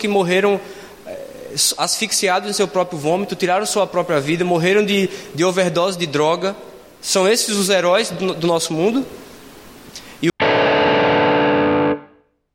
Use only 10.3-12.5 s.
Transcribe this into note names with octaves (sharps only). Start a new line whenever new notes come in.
D4 A4 B4 C#5 D#5 E5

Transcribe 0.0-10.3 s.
que morreram é, asfixiados em seu próprio vômito, tiraram sua própria vida, morreram de, de overdose de droga. São esses os heróis do, do nosso mundo? E